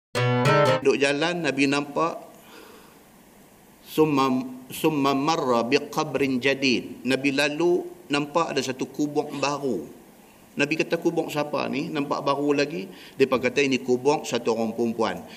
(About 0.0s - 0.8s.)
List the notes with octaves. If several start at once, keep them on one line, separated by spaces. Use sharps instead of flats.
B2 B3
D3 G#3 D#4
D#3 C4 A4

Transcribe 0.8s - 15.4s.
duduk jalan, Nabi nampak summa summa marra biqabrin jadid. Nabi lalu nampak ada satu kubur baru. Nabi kata kubur siapa ni? Nampak baru lagi. Dia kata ini kubur satu orang perempuan.